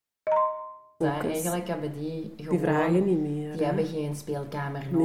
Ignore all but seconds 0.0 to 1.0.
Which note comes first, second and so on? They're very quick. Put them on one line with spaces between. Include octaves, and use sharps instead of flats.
D#5 A#5 C6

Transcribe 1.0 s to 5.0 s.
Eigenlijk hebben die gewoon... Die vragen niet meer. Die hè. hebben geen speelkamer Nee.